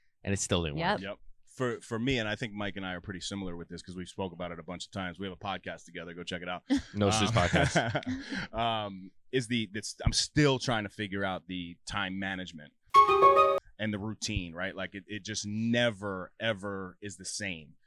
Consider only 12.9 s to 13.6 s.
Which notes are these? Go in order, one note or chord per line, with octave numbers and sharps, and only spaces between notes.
G#4 C#6
G4 D#6
C#5 C#6
D#5 D#6